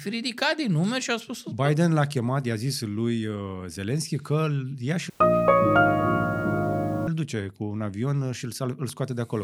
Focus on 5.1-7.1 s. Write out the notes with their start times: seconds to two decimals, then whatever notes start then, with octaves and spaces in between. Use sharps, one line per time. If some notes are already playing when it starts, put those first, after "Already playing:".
5.20 A#1 D#5 D#6
5.48 C#5 C#6
5.62 G#2 D#3
5.75 F5 F6
6.04 A#1
6.45 G#2 D#3